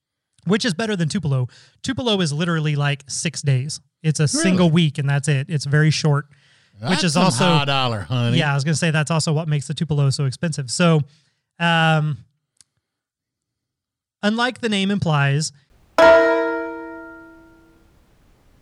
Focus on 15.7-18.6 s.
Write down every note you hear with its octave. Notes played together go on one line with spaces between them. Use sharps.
E4 A#4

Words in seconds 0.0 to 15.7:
which is better than Tupelo. Tupelo is literally like six days. It's a single week and that's it. It's very short, which That's is some also high dollar, honey. yeah. I was gonna say that's also what makes the Tupelo so expensive. So, um, unlike the name implies,